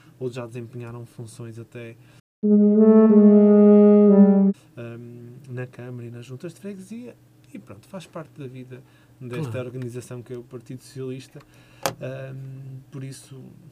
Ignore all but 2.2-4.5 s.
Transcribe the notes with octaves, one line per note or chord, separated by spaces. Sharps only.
G#3
A3
G#3
G3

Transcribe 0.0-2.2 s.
ou já desempenharam funções até